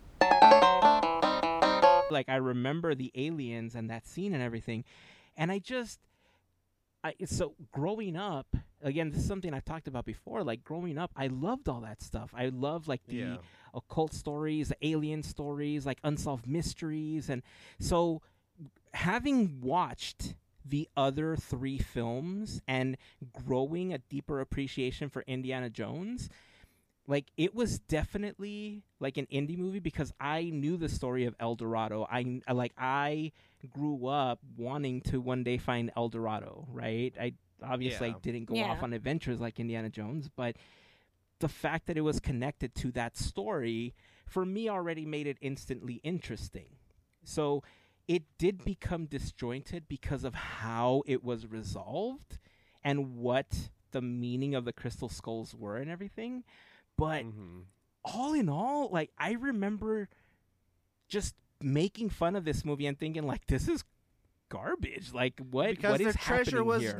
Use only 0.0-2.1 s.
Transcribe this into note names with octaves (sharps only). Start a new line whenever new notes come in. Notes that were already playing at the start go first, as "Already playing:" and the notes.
F#3 A5
G#5
A3 D4 G5
C#5
F#3 C5
A3 D4
E3
G3 C4 D#4
E3
G3 C4 D#4
F3 C#5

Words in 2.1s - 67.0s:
Like I remember the aliens and that scene and everything. And I just I, so growing up, again, this is something I've talked about before. Like growing up, I loved all that stuff. I loved like the Yeah. occult stories, the alien stories, like unsolved mysteries, and so having watched the other three films and growing a deeper appreciation for Indiana Jones, like it was definitely like an Indy movie because I knew the story of El Dorado. I uh, like I grew up wanting to one day find El Dorado, right? I obviously I Yeah. didn't go Yeah. off on adventures like Indiana Jones, but the fact that it was connected to that story for me already made it instantly interesting. So it did become disjointed because of how it was resolved and what the meaning of the crystal skulls were and everything. But all in all, like I remember just making fun of this movie and thinking like this is garbage. Like what because what their is treasure was here?